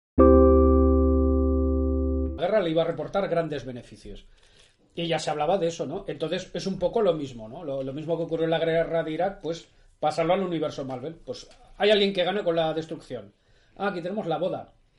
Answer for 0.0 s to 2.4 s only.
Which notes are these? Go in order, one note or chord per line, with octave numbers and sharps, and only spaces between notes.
D2 C4 E4 G4 C5 D6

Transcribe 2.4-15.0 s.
guerra le iba a reportar grandes beneficios. Y ya se hablaba de eso, ¿no? Entonces es un poco lo mismo, ¿no? Lo, lo mismo que ocurrió en la guerra de Irak, pues pasarlo al universo Marvel. Pues hay alguien que gana con la destrucción. Ah, aquí tenemos la boda.